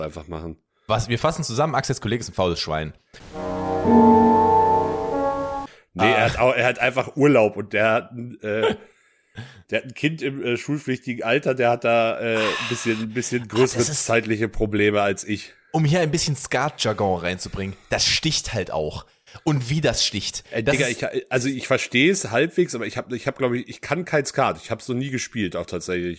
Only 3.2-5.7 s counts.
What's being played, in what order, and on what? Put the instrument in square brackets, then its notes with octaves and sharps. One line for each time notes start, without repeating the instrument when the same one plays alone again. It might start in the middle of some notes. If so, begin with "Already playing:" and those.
[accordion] F#2 D#3
[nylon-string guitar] A#3 A4 [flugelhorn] A5
[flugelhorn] C#4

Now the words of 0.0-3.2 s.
einfach machen. Was, wir fassen zusammen, Axels Kollege ist ein faules Schwein.